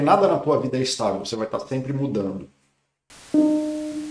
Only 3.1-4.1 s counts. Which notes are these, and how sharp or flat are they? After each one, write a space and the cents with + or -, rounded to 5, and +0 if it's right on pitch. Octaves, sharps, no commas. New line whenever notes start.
D#4 -35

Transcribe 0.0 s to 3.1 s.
nada na tua vida é estável, você vai estar sempre mudando.